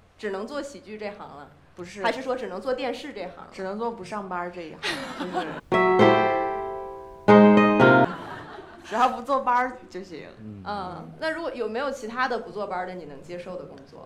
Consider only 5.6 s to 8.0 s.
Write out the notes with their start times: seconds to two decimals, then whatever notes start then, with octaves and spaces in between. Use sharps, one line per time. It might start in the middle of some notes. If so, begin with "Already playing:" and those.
5.72 F#3 E5
5.99 E4 G4 A4 C5
7.28 G#3 D#4 C5
7.57 D#5
7.80 C3 A#3 F4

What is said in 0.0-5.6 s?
只能做喜剧这行了。不是，还是说只能做电视这行？只能做不上班这一行，